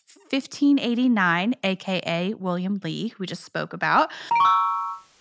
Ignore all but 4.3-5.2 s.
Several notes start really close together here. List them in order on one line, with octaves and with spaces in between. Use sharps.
A#5 D7 C#6 E6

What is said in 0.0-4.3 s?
1589, aka William Lee, who we just spoke about,